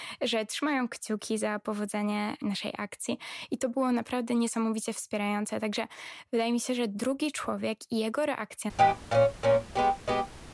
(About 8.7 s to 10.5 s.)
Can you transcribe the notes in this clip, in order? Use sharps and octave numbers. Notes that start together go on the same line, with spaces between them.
E3 G#3 B3 G4
A#2 A#3 C#4
A#2 A#3 C#4
G#3 B3 G4
G#3 B3 G4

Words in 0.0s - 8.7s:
że trzymają kciuki za powodzenie naszej akcji. I to było naprawdę niesamowicie wspierające. Także wydaje mi się, że drugi człowiek i jego reakcja